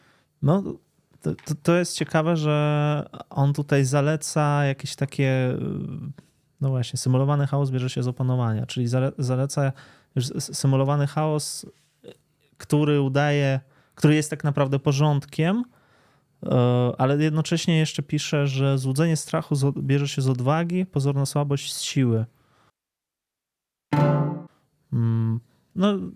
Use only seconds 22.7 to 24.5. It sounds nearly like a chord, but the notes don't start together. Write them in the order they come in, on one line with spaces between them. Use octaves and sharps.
D3 E2 F3